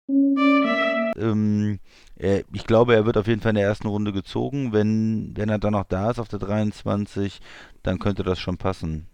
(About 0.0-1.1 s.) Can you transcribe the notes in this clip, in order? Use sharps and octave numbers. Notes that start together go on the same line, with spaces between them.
C#4
C#4 D5
A#3 E5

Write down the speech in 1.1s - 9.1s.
Ähm, er, ich glaube, er wird auf jeden Fall in der ersten Runde gezogen. Wenn, wenn er dann noch da ist auf der 23, dann könnte das schon passen.